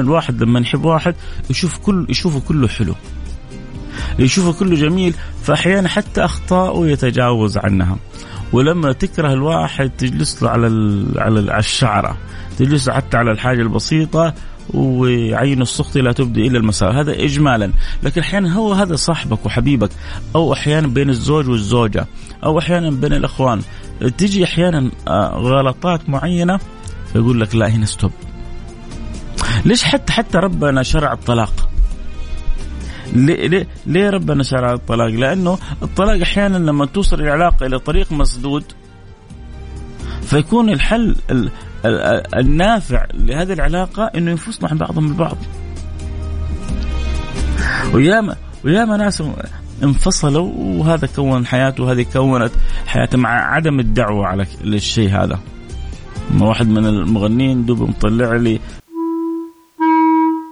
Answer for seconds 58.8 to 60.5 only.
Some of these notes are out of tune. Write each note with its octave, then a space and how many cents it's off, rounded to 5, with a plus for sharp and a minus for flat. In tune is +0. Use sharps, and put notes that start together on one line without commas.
E4 +0
E4 -45